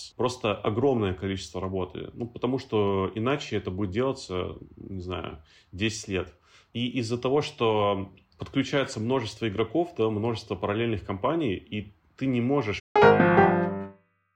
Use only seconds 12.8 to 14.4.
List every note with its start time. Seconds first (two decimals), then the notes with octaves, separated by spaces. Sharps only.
12.96 G#4
13.02 G#1 A#4
13.20 F3
13.37 G2 G4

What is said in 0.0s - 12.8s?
просто огромное количество работы. Ну, потому что иначе это будет делаться, не знаю, 10 лет. И из-за того, что подключается множество игроков, да, множество параллельных компаний, и ты не можешь,